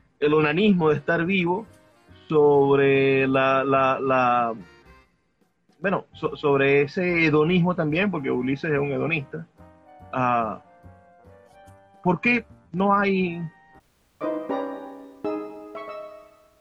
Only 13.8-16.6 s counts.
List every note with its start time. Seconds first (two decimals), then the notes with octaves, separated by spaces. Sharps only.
14.21 D#4 E4 B4 C5 D#5 D6
14.49 C#4 G4 B4 D5 A#5
15.24 D#4 G#4 E6
15.75 E5 C#6
15.88 D#5 E6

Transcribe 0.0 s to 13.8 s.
el onanismo de estar vivo, sobre la, la, bueno, sobre ese hedonismo también, porque Ulises es un hedonista. Ah, ¿Por qué no hay